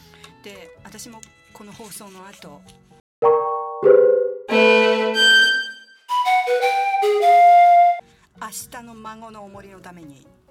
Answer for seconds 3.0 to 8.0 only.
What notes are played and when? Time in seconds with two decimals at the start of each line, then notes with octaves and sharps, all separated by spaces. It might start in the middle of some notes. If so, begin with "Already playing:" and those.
3.22 A#4 D5 G5 A#5 C#6
3.83 G4 G#4 B4 C5
4.49 A3 B4
5.15 G6
6.09 B5
6.25 F#5
6.47 B4
6.61 G5
7.02 G#4
7.21 F5